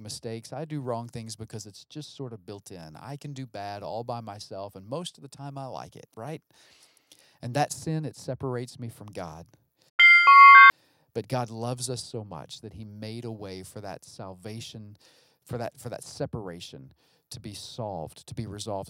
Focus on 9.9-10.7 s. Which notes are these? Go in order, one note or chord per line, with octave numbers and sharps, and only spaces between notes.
F6 C7 G7
C#6
G6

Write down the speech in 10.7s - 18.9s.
But God loves us so much that He made a way for that salvation, for that, for that separation to be solved, to be resolved.